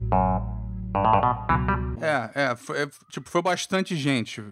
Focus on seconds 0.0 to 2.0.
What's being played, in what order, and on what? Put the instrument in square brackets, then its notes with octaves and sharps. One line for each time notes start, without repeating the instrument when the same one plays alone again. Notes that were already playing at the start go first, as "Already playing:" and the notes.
Already playing: [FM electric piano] A1 A2 F#3
[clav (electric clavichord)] F#2
G2
A2
G2
B2
[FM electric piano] C#2 B2 F#3 [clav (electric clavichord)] E3
[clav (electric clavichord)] G3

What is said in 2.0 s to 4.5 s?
Né? É, é, foi, é, tipo, foi bastante gente.